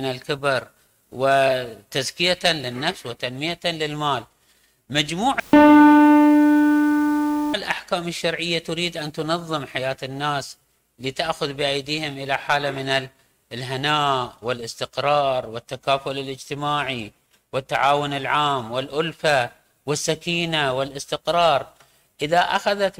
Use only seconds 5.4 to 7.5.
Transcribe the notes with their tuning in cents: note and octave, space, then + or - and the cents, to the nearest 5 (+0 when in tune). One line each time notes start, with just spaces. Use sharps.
D4 +20